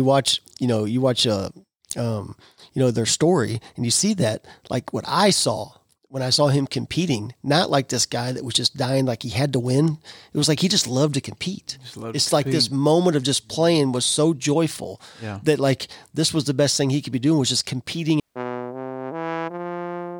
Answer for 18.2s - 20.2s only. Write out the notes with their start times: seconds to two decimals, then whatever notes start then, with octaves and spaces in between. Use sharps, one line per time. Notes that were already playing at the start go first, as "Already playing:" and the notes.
18.36 B2
18.74 C3
19.12 E3
19.51 F3